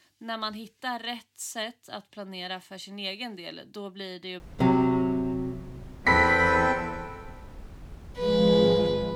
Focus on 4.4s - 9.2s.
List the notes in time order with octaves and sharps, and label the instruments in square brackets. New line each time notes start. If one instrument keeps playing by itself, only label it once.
[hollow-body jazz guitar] C3 F#3
[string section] E2 [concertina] C4 A4 G5 [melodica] B4 B5 [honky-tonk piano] B6
[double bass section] G#1 F3 G#3 [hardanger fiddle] B4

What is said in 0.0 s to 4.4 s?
när man hittar rätt sätt att planera för sin egen del, då blir det ju